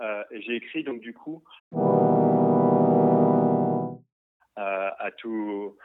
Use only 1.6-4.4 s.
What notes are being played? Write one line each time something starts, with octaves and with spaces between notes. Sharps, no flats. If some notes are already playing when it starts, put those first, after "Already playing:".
B2 D#3 E3 G3 A#3 B3